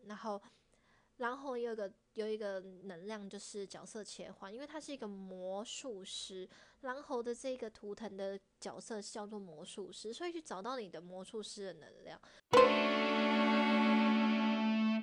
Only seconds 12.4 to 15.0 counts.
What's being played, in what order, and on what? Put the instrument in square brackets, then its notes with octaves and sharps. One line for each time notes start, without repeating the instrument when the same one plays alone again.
[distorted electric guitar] A3 [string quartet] C#4 D4 F#4 [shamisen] B4 C5